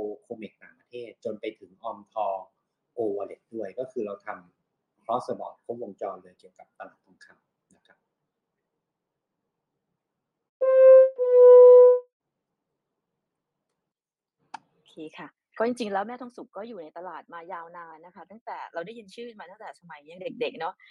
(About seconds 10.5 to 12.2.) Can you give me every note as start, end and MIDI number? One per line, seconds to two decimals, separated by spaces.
10.61 11.01 72
11.19 11.92 71